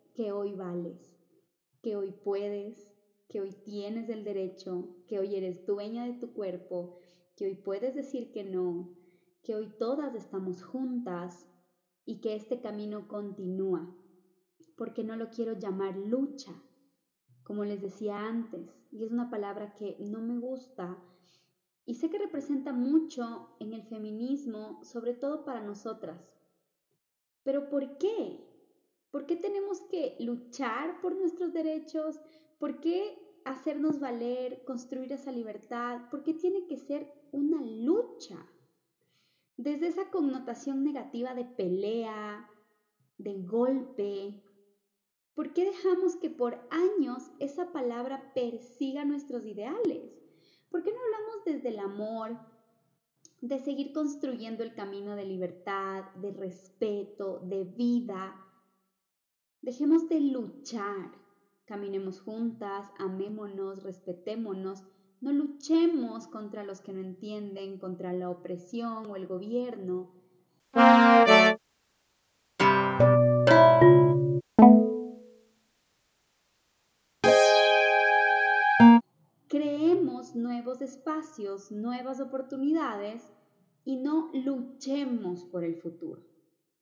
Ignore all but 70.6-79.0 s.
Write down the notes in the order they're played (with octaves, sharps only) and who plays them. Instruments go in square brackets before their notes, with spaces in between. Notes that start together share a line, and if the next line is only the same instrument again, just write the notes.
[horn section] A#3 C4
F#3 A3 A4 D5
[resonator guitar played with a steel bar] G2 C3 G3
[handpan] B2 D5
[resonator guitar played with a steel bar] G#2 E4 [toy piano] C#5
[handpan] C#3 [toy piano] F4
[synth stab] A3 B3
[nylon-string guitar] G#4 C5 D#5 [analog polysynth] G5 G#5
[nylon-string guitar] A#3